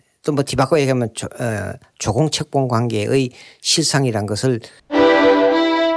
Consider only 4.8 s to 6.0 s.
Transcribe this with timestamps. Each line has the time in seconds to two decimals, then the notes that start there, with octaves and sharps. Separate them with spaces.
4.92 D4 E4 G4 B4
5.50 E4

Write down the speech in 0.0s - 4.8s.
또뭐 뒤바꿔 얘기하면 조, 어, 조공 책봉 관계의 실상이란 것을